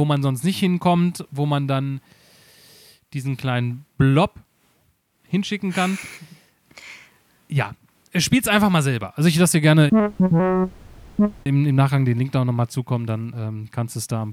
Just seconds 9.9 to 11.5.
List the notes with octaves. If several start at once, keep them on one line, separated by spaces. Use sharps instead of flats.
A3
G#3
F#3
E3
F#3
G#3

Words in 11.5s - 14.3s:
im, im Nachgang den Link da nochmal zukommen, dann ähm, kannst du es da am